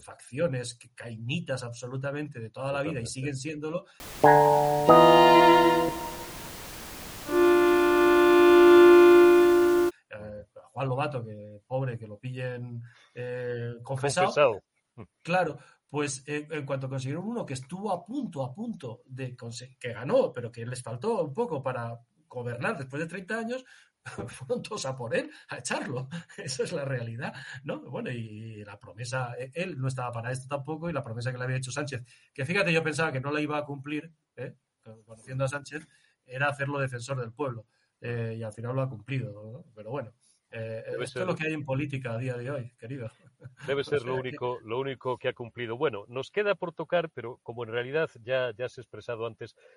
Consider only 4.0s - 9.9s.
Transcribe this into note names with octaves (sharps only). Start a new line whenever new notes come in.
D3 G#5 A#5
E3 B3 F4 D#5 A#5
D4 F4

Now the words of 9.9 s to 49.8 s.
eh, Juan Lobato, que pobre, que lo pillen eh, confesado. Claro, pues eh, en cuanto consiguieron uno que estuvo a punto, a punto de que ganó, pero que les faltó un poco para gobernar después de 30 años, fueron todos a por él, a echarlo. Esa es la realidad, ¿no? Bueno, y la promesa, e, él no estaba para esto tampoco, y la promesa que le había hecho Sánchez, que fíjate, yo pensaba que no la iba a cumplir, ¿eh? conociendo a Sánchez, era hacerlo defensor del pueblo. Eh, y al final lo ha cumplido, Pero bueno, eh, esto es lo que hay en política a día de hoy, querido. Debe ser lo único, lo único que ha cumplido. Bueno, nos queda por tocar, pero como en realidad ya, ya has expresado antes,